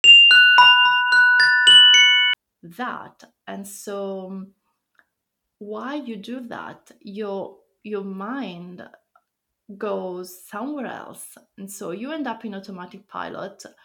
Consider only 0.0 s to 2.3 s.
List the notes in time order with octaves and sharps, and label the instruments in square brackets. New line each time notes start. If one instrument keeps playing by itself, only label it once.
[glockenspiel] F7
F#6
B5
B5
F#6
A6
F#7
C#7